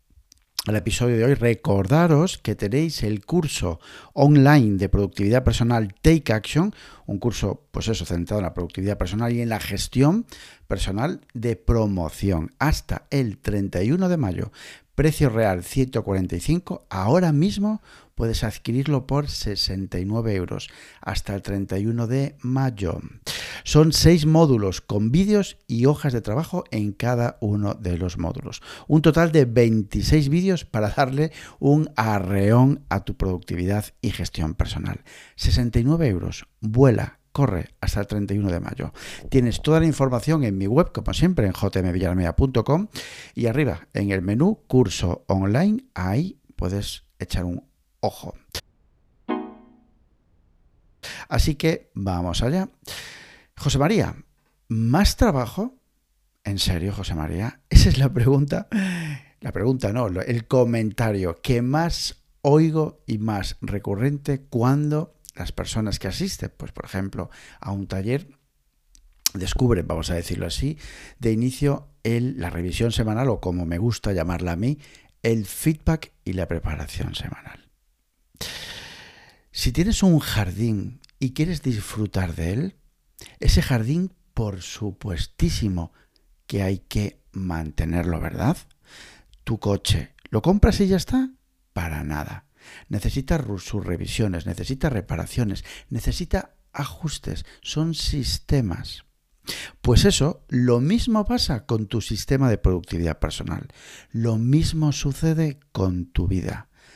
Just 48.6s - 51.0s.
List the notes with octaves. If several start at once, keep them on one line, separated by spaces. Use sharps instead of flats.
A3 B3 D#4 F#4 G#5 C6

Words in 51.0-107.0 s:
Así que vamos allá. José María, ¿más trabajo? ¿En serio, José María? Esa es la pregunta. La pregunta no, el comentario que más oigo y más recurrente cuando las personas que asisten, pues por ejemplo, a un taller descubren, vamos a decirlo así, de inicio el, la revisión semanal o como me gusta llamarla a mí, el feedback y la preparación semanal. Si tienes un jardín y quieres disfrutar de él, ese jardín, por supuestísimo que hay que mantenerlo, ¿verdad? Tu coche, ¿lo compras y ya está? Para nada. Necesita sus revisiones, necesita reparaciones, necesita ajustes, son sistemas. Pues eso, lo mismo pasa con tu sistema de productividad personal. Lo mismo sucede con tu vida.